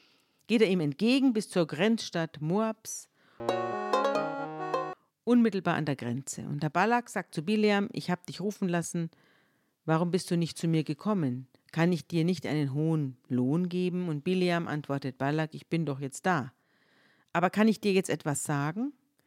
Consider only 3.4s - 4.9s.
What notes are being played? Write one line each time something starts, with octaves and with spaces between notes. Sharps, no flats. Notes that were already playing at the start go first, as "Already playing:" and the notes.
Already playing: A#2
F#4 C#5
G#3
C#4 C5
C#5
D#3 D#5
D#3
F#4
C5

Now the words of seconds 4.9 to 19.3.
unmittelbar an der Grenze. Und der Balak sagt zu Bileam, ich habe dich rufen lassen, warum bist du nicht zu mir gekommen? Kann ich dir nicht einen hohen Lohn geben? Und Bileam antwortet Balak, ich bin doch jetzt da. Aber kann ich dir jetzt etwas sagen?